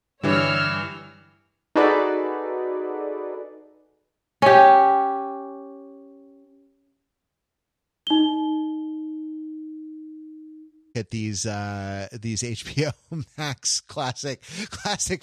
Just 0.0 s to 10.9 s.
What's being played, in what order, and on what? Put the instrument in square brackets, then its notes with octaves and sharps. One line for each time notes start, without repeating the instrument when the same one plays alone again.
[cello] G2 [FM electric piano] D3 [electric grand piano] E3 G3 [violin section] C#5 E6 F6
[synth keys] D#4 F#4 G#4 A4 B4 D5
[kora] C#4 G4
[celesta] D#4 G7